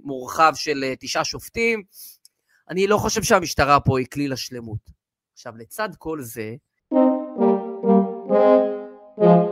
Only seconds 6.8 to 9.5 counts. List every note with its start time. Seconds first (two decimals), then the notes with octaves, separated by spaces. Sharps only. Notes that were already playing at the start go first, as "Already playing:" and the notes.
6.92 C4 D#4
7.38 G3 A#3
7.84 G3 A#3
8.29 G#3 C4
9.20 F3 G#3